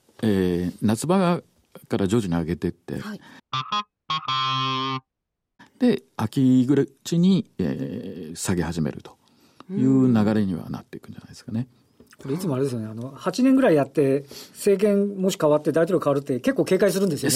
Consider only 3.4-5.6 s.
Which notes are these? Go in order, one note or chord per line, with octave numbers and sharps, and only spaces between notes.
C3
G#3
D#3
C3